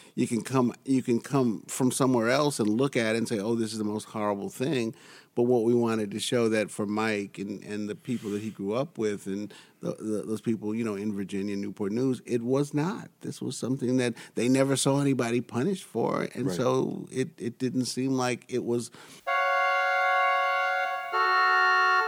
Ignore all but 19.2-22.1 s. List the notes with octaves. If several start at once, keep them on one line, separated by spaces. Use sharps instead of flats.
C#5 F5 F#5
F#4 A4 F6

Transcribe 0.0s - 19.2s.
you can come you can come from somewhere else and look at it and say, oh, this is the most horrible thing. But what we wanted to show that for Mike and, and the people that he grew up with and the, the, those people, you know, in Virginia, Newport News, it was not. This was something that they never saw anybody punished for, and Right. so it, it didn't seem like it was